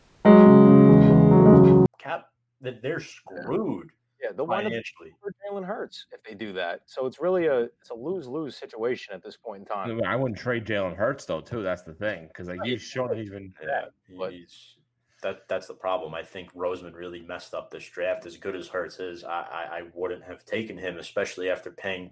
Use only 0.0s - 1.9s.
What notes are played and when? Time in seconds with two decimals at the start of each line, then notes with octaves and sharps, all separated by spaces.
0.25 F#3 G#3
0.46 C#3
0.67 C#3
0.89 E2
1.10 E2
1.31 F#3
1.38 A3
1.46 G#3
1.52 C#2 F#3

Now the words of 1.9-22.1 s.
cap. That they're screwed Yeah, they'll wind up financially. for Jalen Hurts if they do that. So it's really a it's a lose lose situation at this point in time. I wouldn't trade Jalen Hurts though, too. That's the thing because like he's shown that he's been. Yeah, but- he's, that that's the problem. I think Roseman really messed up this draft. As good as Hurts is, I, I, I wouldn't have taken him, especially after paying